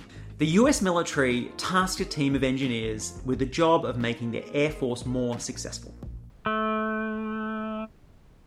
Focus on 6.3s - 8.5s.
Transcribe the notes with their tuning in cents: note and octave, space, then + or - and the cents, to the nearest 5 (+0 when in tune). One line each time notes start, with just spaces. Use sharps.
A3 -20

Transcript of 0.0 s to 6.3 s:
The US military tasked a team of engineers with the job of making their Air Force more successful.